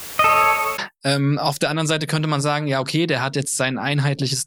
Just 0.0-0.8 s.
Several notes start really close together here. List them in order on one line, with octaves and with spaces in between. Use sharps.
D#5 A4 C#5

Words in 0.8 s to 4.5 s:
Ähm, auf der anderen Seite könnte man sagen, ja, okay, der hat jetzt sein einheitliches